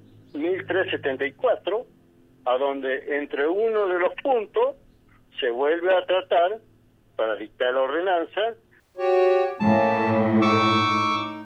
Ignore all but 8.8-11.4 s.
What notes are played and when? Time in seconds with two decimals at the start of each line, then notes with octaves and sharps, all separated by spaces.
8.97 F#4 G4 C#5
9.60 A2 A#3 C#4 A5
10.42 D#4 C#6 D6 E6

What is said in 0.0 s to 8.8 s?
1374, a donde entre uno de los puntos se vuelve a tratar, para dictar la ordenanza,